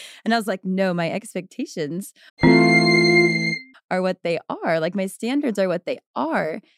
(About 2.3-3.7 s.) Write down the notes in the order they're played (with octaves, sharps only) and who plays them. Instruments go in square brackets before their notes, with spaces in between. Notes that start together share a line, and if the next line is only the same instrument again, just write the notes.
[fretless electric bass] E3 A3 [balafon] C4 [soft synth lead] F4 [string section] C7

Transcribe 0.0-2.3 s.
And I was like, no, my expectations